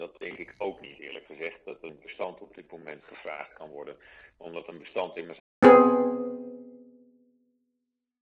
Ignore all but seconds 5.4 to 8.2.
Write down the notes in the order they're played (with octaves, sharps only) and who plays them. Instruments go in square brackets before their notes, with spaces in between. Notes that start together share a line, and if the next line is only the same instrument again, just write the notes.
[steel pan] B3 C4 G#4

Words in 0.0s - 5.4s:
dat denk ik ook niet eerlijk gezegd, dat een bestand op dit moment gevraagd kan worden. Omdat een bestand immers